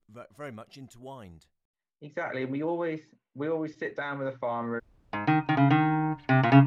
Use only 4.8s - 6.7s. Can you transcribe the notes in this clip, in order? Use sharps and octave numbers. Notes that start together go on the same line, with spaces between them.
G#2
D#3
D#3
C#3
D#3
C3
A#2
C#3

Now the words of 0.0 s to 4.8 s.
very much intertwined. Exactly. We always we always sit down with a farmer